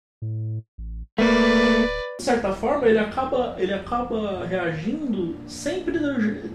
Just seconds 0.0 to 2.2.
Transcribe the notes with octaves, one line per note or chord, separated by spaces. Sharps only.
A2
A1
D1 A3 A#3 B4 D5